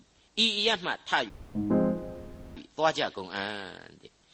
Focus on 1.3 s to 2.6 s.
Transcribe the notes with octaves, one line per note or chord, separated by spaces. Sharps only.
G#2
F3 G#3 C4